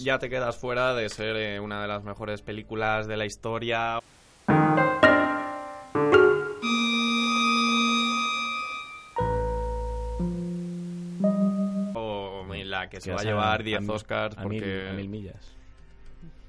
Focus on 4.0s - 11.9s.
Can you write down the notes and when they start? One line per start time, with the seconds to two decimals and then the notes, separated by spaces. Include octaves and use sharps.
4.48 F2 D#3
4.77 C5
5.03 C4 D4 D5 D#5 F6 A#6
5.95 D3
6.12 F#4 G#4 F6
6.64 A#3 D6 D#6
9.16 A1 B4 A#5
10.20 F3
11.20 G3 D#5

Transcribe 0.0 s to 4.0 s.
ya te quedas fuera de ser eh, una de las mejores películas de la historia